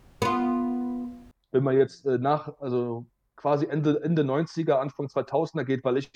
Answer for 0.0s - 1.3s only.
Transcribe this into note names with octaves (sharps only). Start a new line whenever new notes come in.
B3 F4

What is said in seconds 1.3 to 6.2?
Wenn man jetzt äh, nach, also quasi Ende, Ende 90er, Anfang 2000er geht, weil ich